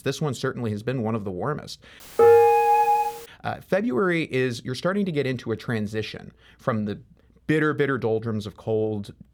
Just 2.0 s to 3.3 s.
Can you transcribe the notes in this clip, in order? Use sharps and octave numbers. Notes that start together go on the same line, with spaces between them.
A#4 G#5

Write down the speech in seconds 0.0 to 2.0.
This one certainly has been one of the warmest.